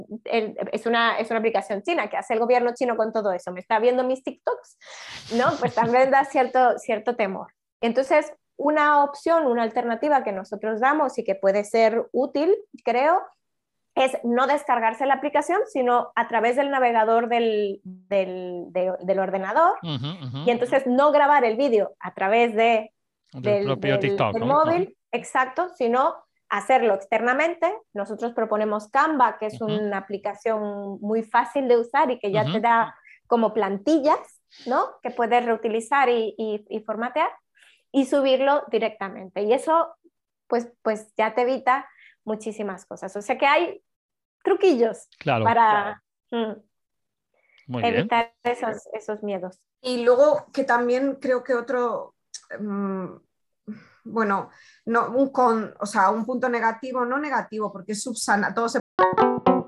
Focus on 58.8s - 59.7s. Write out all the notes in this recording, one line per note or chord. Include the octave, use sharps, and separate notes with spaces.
F#4 C#5 A#5
B3 G4 A4
F#3 B3 C4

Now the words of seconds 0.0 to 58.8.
es, una, es una aplicación china, ¿qué hace el gobierno chino con todo eso? ¿Me está viendo mis TikToks? ¿No? Pues también da cierto, cierto temor. Entonces, una opción, una alternativa que nosotros damos y que puede ser útil, creo, es no descargarse la aplicación, sino a través del navegador del, del, ordenador. Y entonces no grabar el vídeo a través de, del, propio TikTok, móvil, exacto, sino hacerlo externamente. Nosotros proponemos Canva, que es una aplicación muy fácil de usar y que ya te da como plantillas, ¿no? Que puedes reutilizar y, y, formatear y subirlo directamente. Y eso, pues, pues ya te evita muchísimas cosas. O sea que hay truquillos para mm, evitar Esos, miedos. Y luego que también creo que otro, mm, bueno, no, un con, o sea, un punto negativo, no negativo, porque es subsana, todo se